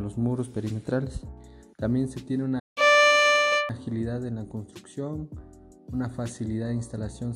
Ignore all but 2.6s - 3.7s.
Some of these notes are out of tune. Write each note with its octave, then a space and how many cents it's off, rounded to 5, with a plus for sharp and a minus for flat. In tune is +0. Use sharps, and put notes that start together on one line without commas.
D5 +5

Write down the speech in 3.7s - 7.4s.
agilidad en la construcción, una facilidad de instalación